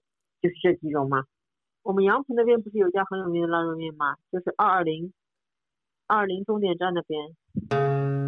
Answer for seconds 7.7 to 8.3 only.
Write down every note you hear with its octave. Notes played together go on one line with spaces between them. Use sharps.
C#3